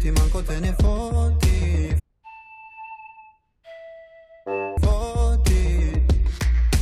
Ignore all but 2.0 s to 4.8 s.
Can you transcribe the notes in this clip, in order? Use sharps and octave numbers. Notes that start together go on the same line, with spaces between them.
A5
E5
G2 A5